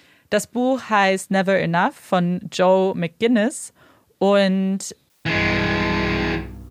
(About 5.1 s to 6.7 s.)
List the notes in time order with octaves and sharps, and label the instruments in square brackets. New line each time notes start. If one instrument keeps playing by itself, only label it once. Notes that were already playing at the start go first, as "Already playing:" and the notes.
[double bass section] B1 G2 [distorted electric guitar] E3 G#3